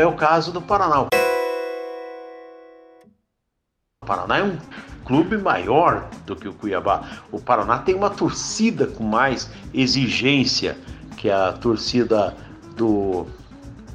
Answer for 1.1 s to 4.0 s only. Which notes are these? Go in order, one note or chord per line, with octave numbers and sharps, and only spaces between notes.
E4 F#4 B4 C5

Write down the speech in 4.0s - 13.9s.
Paraná é um clube maior do que o Cuiabá. O Paraná tem uma torcida com mais exigência que a torcida do,